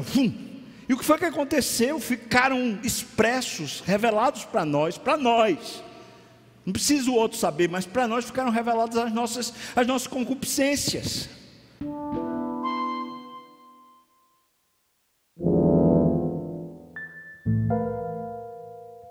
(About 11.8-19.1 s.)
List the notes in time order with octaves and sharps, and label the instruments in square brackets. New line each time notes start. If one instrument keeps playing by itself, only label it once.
[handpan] D4
B3 E4 B4
[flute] C6
[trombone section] G#1 E2 D3 E3 F3
[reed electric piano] A6
C2 A2 E3 A3
A#4 B4 F5